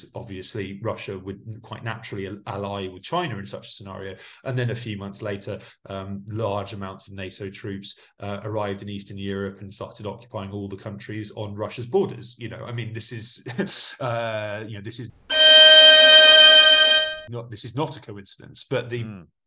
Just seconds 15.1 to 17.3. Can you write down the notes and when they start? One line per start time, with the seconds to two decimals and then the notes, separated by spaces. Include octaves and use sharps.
15.34 D#5 G6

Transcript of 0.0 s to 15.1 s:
yeah. obviously russia would quite naturally ally with china in such a scenario. And then a few months later um, large amounts of nato troops uh, arrived in eastern europe and started occupying all the countries on russia's borders. You know i mean this is uh, you know this is